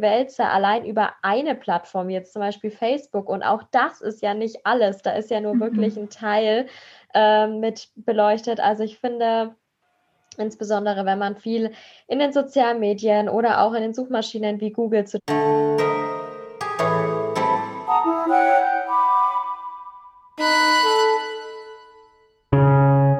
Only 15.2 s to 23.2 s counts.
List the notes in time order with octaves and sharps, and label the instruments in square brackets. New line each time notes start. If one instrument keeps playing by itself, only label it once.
[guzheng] D3 A3
A#4 C5 D#5 E5
G4 G#4 G#5
A2 E3 E4 G#4 C#5
G3 C4 E4 A4
[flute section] F#5 A5 A#5 D#6
E4
C#5 F#5 G5 F#6
G6
B5 D6
[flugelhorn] D#4 [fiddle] B5 F#6
[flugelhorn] A4
[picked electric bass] C#3